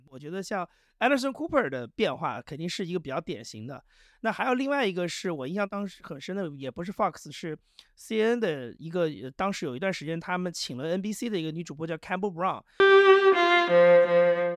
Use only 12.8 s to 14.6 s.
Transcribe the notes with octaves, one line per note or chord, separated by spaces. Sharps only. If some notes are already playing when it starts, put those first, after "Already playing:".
Already playing: G4
F4
F3
F3